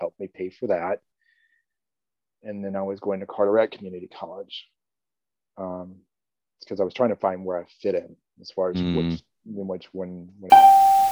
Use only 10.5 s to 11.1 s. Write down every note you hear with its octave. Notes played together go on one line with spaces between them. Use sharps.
G5